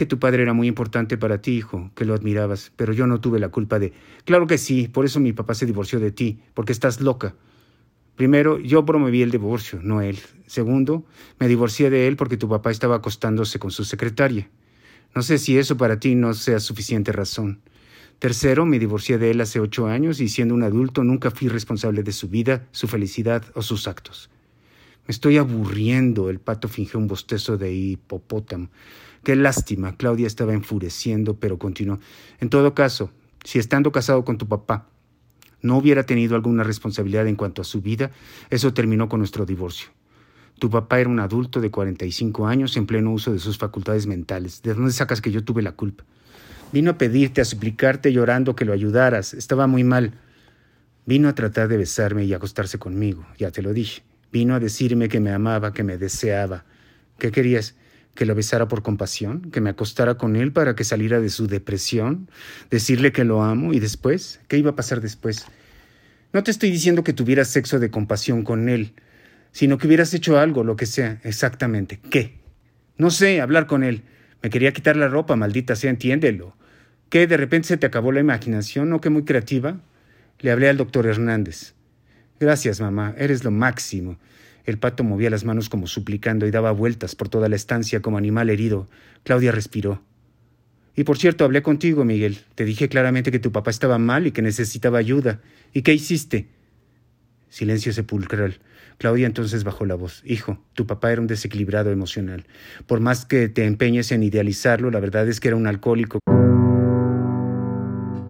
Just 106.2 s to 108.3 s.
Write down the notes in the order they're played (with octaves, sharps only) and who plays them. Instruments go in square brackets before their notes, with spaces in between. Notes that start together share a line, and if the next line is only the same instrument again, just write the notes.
[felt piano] G2 B2